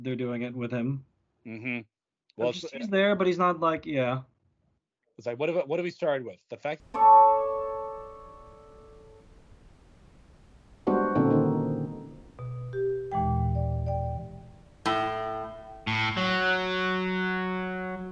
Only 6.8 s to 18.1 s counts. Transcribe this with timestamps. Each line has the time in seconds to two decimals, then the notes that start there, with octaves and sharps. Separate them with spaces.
6.94 A4 C#5 D5 A5
10.87 G3 G#3 B3 D4 F#4 C5
11.15 A#2 D3 C4 C#4 D#4 A4
11.30 D3 D#3 D#4
12.39 B2
12.73 G4
13.12 D#2 A#2 E3 G#3 G5
13.55 D5
13.86 D5 G5
14.86 A2
15.87 A2
16.17 F#3